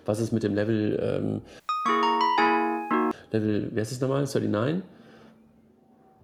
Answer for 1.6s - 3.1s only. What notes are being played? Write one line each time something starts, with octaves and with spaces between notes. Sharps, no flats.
D#6
A#3 E4 G#4 C#6
A#5
B5
A#3 E4 G#4 G#5
A#3 D#4 F#4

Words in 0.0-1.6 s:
Was ist mit dem Level, ähm,